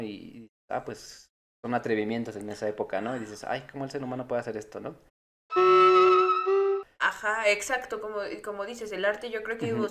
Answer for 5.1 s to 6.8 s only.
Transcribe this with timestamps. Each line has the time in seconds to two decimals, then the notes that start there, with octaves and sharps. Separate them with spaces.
5.56 F#4 E6
6.47 G4